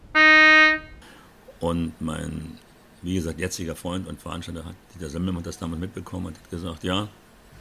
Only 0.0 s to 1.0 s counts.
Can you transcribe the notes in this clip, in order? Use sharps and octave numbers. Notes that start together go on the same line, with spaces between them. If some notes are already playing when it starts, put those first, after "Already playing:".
D#4